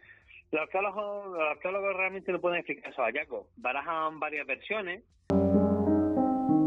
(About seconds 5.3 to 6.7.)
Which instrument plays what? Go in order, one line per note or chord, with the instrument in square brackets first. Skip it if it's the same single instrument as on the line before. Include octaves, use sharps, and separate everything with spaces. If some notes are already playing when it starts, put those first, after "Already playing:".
Already playing: [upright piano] F#2 G3
G#3
D#4
C4
D#3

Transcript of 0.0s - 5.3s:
Los arqueólogos, los arqueólogos realmente no pueden explicar esos hallazgos. Barajan varias versiones.